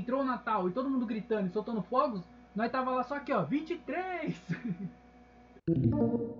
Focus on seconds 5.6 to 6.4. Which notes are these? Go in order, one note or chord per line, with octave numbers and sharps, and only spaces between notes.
E3
C3
A#2
D4
A#3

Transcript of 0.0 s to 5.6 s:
entrou o Natal e todo mundo gritando e soltando fogos, nós tava lá só aqui, ó, 23!